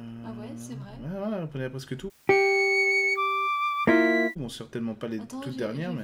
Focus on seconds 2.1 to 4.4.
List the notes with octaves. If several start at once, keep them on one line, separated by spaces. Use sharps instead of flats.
G4 C#7
D6
A#3 E4 F4 B6